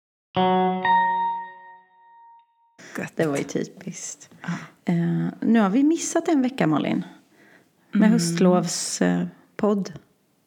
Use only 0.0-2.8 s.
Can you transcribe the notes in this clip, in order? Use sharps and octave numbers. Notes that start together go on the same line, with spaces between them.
F#3
A#5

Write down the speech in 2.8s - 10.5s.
Gött. Det var ju typiskt. Ja. Eh, nu har vi missat en vecka Malin. Med Mm. höstlovspodd. podd.